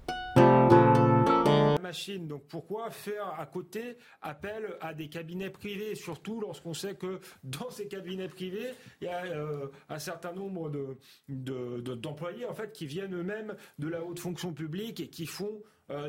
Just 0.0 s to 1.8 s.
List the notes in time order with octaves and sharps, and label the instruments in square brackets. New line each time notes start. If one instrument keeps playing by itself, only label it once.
[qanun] F#5
[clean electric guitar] C3 A3 [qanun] F3 G3
[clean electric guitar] A#2 C#3 B4 [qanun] F3 A3
[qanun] A4
[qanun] A#3 [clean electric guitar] C#4 A4
[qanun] D3 [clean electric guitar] G#3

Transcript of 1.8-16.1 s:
machine. Donc pourquoi faire à côté appel à des cabinets privés, surtout lorsqu'on sait que dans ces cabinets privés, il y a euh, un certain nombre de, d'employés en fait qui viennent eux-mêmes de la haute fonction publique et qui font euh,